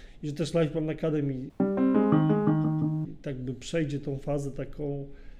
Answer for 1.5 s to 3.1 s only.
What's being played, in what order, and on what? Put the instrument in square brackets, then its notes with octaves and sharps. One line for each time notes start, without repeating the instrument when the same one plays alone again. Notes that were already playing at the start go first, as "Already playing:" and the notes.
[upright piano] G3
C4
G#3
D#3
G#3
D#3
D#3
D#3